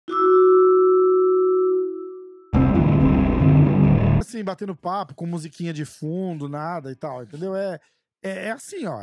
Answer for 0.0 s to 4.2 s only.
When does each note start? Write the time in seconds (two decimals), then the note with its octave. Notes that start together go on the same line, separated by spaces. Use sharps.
0.08 E4 F#4 D6 E6
2.53 E1 C2 B2 C4
2.74 D1 D2 G2 E3
2.99 F1 C#2 G2 C4
3.40 F#2 D3 C4
3.65 D3 G3
3.83 D1